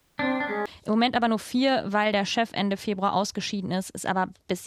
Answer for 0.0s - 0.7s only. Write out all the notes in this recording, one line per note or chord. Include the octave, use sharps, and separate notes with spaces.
C4 D4
D4
G#3 C#4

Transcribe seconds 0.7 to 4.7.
im Moment aber nur vier, weil der Chef Ende Februar ausgeschieden ist, es aber bis